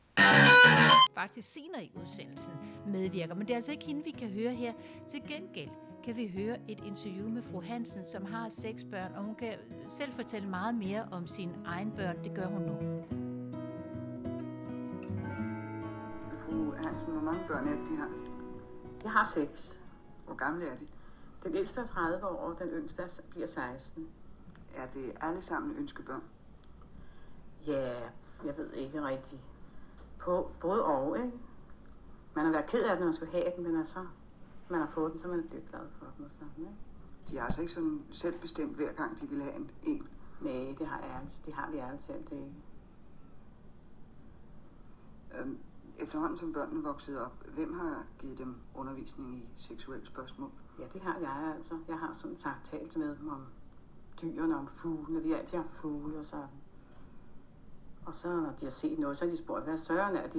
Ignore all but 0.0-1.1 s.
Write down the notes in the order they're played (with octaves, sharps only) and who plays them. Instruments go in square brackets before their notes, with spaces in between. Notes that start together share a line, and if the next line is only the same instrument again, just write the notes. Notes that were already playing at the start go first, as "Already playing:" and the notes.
[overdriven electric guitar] G2
C#2
B4
D#2
D#2
C6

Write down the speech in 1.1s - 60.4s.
faktisk senere i udsendelsen medvirker. Men det er altså ikke hende, vi kan høre her. Til gengæld kan vi høre et interview med fru Hansen, som har seks børn, og hun kan selv fortælle meget mere om sine egne børn. Det gør hun nu. Fru Hansen, hvor mange børn er det, de har? Jeg har seks. Hvor gamle er de? Den ældste er 30 år, og den yngste bliver 16. Er det alle sammen ønskebørn? Ja, jeg ved ikke rigtigt. På både og, ikke? Man har været ked af det, når man skulle have den, men altså, man har fået den, så man er blevet glad for den og sådan, ikke? De har altså ikke sådan selv bestemt hver gang, de vil have en. en. Nej, det har, ærligt, det har de ærligt talt ikke. Øhm, efterhånden som børnene voksede op, hvem har givet dem undervisning i seksuelle spørgsmål? Ja, det har jeg altså. Jeg har sådan sagt talt med dem om dyrene, om fuglene. Vi har altid haft fugle og sådan. Og så når de har set noget, så har de spurgt, hvad søren er, de